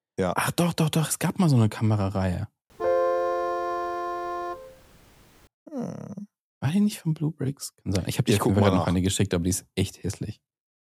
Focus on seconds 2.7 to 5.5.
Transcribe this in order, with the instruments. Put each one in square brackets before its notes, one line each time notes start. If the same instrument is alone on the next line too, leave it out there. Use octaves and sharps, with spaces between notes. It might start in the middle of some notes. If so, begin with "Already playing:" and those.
[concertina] F4 [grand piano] A4 C5